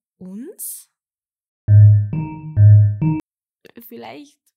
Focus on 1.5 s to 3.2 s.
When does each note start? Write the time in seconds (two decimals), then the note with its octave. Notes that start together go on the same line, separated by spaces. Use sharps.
1.68 G#2
2.13 D#3
2.57 G#2
3.02 D#3